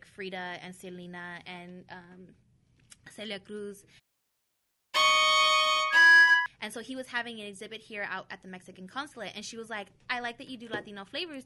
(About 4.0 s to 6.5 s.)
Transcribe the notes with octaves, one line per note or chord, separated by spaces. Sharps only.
D#5 C#6
B5 G#6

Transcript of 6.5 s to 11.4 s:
And so he was having an exhibit here out at the Mexican consulate, and she was like, "I like that you do Latino flavors.